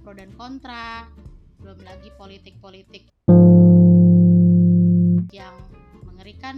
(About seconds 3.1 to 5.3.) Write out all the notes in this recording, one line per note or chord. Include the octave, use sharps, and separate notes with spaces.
G#2 F3